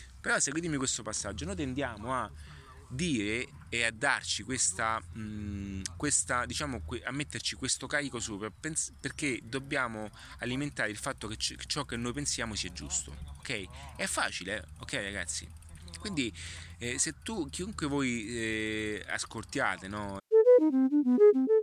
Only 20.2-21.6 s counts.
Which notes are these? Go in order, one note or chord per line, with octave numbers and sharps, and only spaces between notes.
A4
B4
D#4
C4
D4
B3
G#4
C4
A4